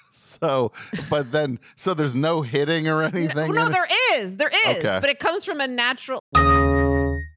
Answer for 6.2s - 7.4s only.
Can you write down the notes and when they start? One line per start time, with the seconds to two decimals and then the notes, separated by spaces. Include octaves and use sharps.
6.35 D#2 C#3 D#6 A#6